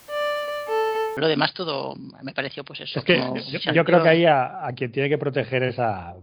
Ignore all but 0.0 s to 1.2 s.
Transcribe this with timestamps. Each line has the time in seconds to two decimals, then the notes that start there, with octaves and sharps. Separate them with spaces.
0.10 D5
0.68 A4